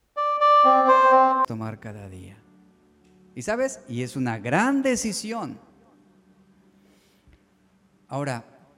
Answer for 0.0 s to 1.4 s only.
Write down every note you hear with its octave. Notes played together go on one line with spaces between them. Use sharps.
D5
D5
C4
C5
C4